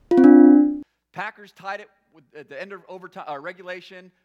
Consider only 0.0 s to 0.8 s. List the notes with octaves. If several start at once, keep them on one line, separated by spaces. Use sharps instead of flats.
F4
C4
D4